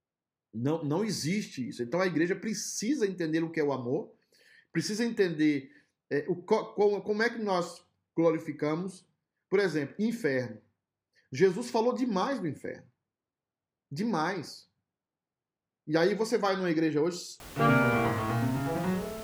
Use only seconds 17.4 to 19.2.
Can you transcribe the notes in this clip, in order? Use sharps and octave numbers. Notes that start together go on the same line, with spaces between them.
A#2 D3 G3 A#3
C3
B2
A2
G#2
A2
A#2
C3
C#3
E3
F3
F#3
G#3
A3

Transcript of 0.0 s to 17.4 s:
Não, não existe isso. Então a igreja precisa entender o que é o amor, precisa entender é, o, como, como é que nós glorificamos. Por exemplo, inferno. Jesus falou demais do inferno. Demais. E aí você vai numa igreja hoje.